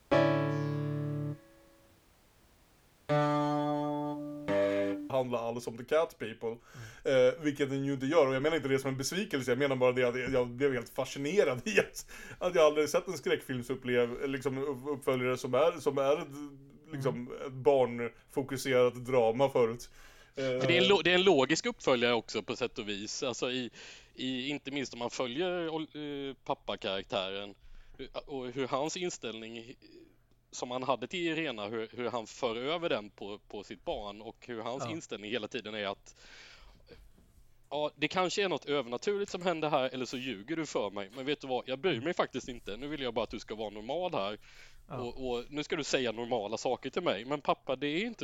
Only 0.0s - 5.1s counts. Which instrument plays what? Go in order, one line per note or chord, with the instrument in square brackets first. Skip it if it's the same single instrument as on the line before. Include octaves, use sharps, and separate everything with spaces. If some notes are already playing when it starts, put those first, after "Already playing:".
[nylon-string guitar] A2 D3 [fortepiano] C#4 E4 D5
[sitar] D3
G2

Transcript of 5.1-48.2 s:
handla alls om The Cat People. Eh, vilket den ju inte gör. Och jag menar inte det som en besvikelse, jag menar bara det att jag blev helt fascinerad i att, att jag aldrig sett en skräckfilmsupplev, liksom uppföljare som är, som är liksom ett barnfokuserat drama förut. Eh, För det, är en, det är en logisk uppföljare också på sätt och vis. Alltså i, i, inte minst om man följer uh, pappakaraktären och hur hans inställning som han hade till Irena, hur, hur han för över den på, på sitt barn och hur hans Ja. inställning hela tiden är att ja, det kanske är något övernaturligt som händer här eller så ljuger du för mig. Men vet du vad, jag bryr mig faktiskt inte. Nu vill jag bara att du ska vara normal här. Ja. Och, och nu ska du säga normala saker till mig. Men pappa, det är inte